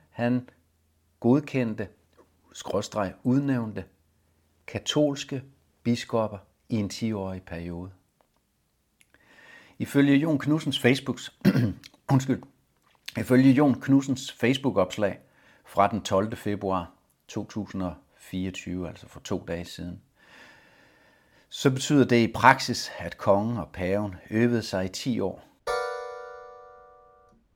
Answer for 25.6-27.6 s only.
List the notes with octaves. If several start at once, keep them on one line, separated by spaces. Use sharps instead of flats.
A#4 B4 D5 F5 F#5